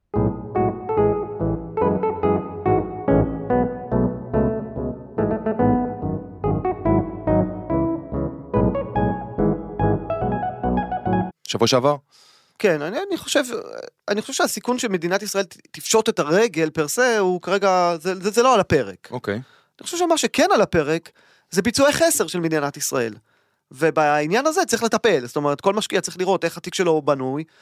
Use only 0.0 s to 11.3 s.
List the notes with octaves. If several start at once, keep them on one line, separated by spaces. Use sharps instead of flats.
B1 A2 G#3 G#4
B1 A2 G#3 F#4
A4
A1 A2 E3 G#3 G#4
A1 A2 E3 G#3
A4
F#2 E3 G#3 B4
A4
F#2 E3 G#3 G#4
A1 G#2 E3 G#3 F#4
A1 G#2 E3 G#3 C#4
B1 B2 G#3 B3
B1 B2 G#3 A3
C#2 B2 G#3 A3
C#2 B2 G#3
A1 G#2 E3 G#3 A3
A3
A3
A1 G#2 E3 G#3 B3
G#1 F#2 D#3
G#1 F#2 D#3 G#4
F#4
G#1 G#2 F#3 E4
G#1 G#2 F#3 D#4
C#2 C#3 E3 E4
C#2 C#3 E3
B1 A2 G#3 B4
C#5
B1 A2 G#3 G#5
G#1 G#2 E3 G#3
G#1 G#2 E3 G#3 G#5
E5
B1 B2 G#3 F#5
G#5
F#5
B1 B2 G#3 F#5
G#5
F#5
B1 A2 F#3 F#5
G#5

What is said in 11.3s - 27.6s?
שבוע שעבר? כן, אני, אני חושב, אני חושב שהסיכון שמדינת ישראל תפשוט את הרגל פר סה הוא כרגע, זה, זה, זה לא על הפרק. אוקיי. אני חושב שמה שכן על הפרק זה ביצועי חסר של מדינת ישראל. ובעניין הזה צריך לטפל, זאת אומרת כל משקיע צריך לראות איך התיק שלו בנוי,